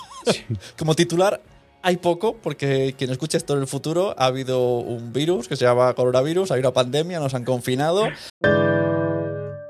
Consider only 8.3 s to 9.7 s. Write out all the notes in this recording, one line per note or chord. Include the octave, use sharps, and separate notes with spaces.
G#2 D3 E3 G#3 D5 G6 A6